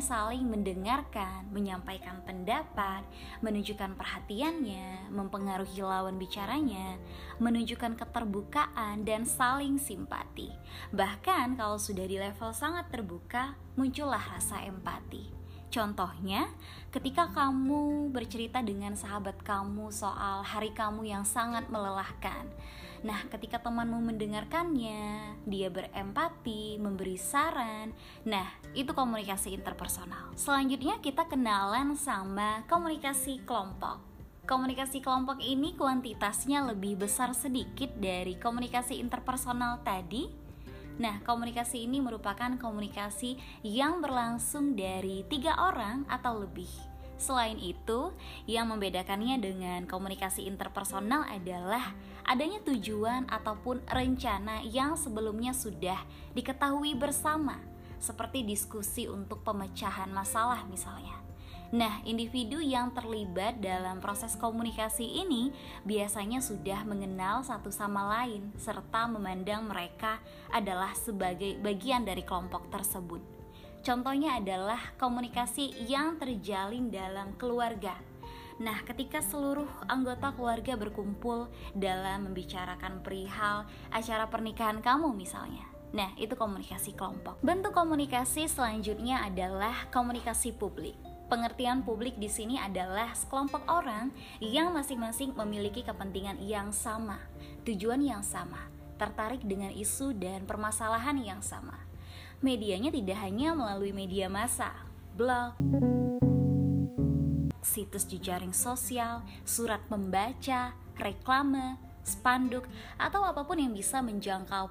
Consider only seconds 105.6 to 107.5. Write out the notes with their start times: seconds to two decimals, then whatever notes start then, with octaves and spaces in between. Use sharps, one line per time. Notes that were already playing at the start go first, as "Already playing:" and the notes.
Already playing: F2 C#3
105.73 C#4
105.82 B3
106.22 F#2 C#3 B3
106.98 D#2 C#3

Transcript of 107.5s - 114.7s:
situs jejaring sosial, surat membaca, reklame, spanduk, atau apa pun yang bisa menjangkau